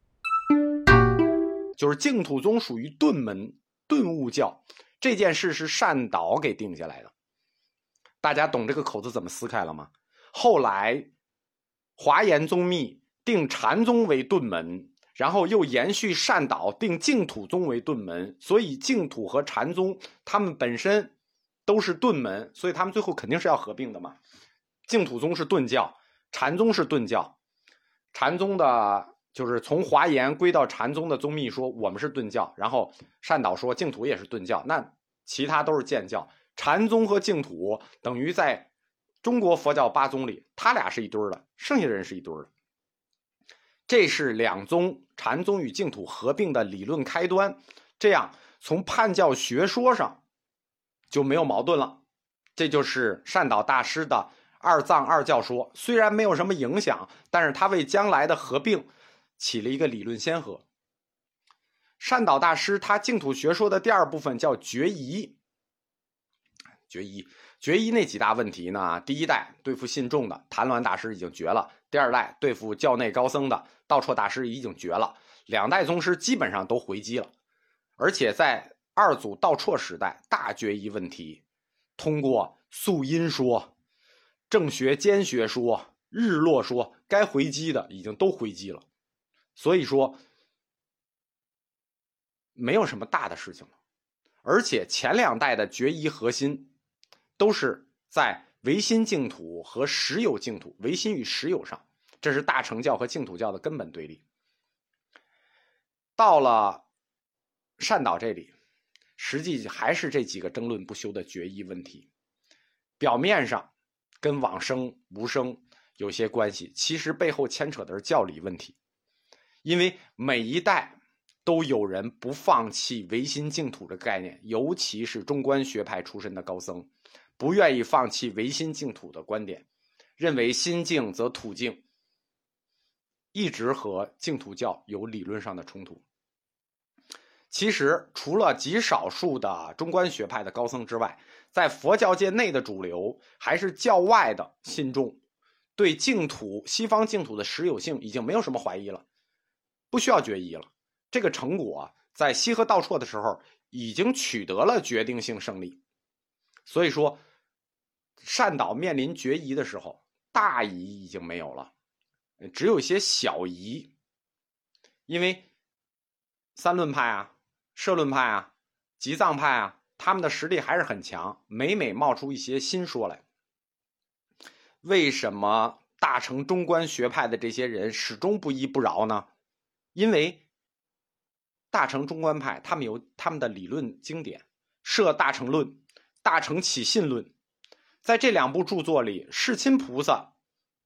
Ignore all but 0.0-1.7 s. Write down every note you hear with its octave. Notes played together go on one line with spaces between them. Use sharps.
E6
D4
G1 A#2 F#4 G4
E4